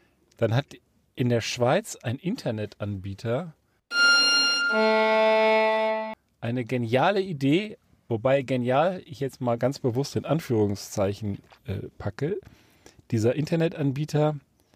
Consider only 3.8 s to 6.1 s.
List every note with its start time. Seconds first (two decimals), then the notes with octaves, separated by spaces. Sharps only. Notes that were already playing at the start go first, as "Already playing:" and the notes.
3.94 F6
4.72 A3